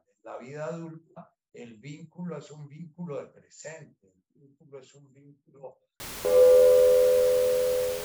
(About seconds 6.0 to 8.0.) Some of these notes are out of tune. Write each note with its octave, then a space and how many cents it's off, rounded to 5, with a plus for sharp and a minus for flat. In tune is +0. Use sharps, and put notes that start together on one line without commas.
G#4 +0 B4 +35 D5 +0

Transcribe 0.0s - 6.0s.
En la vida adulta, el vínculo es un vínculo de presente, el vínculo es un vínculo